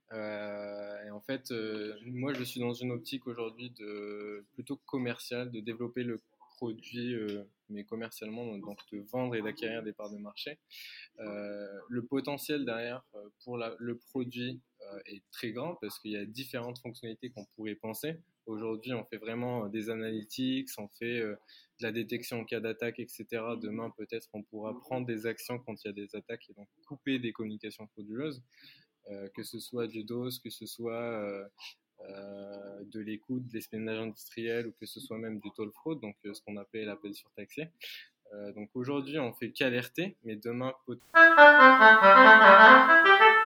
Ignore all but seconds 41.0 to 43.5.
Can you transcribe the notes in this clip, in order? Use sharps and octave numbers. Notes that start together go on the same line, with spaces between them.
E4
D4
C4
A3
G3
C4
A3
A3
G3
A3
C4
E4
G4
A4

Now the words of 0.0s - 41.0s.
Euh, et en fait, moi, je suis dans une optique aujourd'hui de plutôt commerciale, de développer le produit, mais commercialement, donc de vendre et d'acquérir des parts de marché. le potentiel derrière pour le produit euh, est très grand parce qu'il y a différentes fonctionnalités qu'on pourrait penser. Aujourd'hui, on fait vraiment euh, des analytics, on fait euh, de la détection en cas d'attaque, etc. Demain, peut-être, on pourra prendre des actions quand il y a des attaques et donc couper des communications frauduleuses, que ce soit du DOS, que ce soit de l'écoute, de l'espionnage industriel ou que ce soit même du toll fraud, donc ce qu'on appelle l'appel surtaxé. donc aujourd'hui, on fait qu'alerter, mais demain,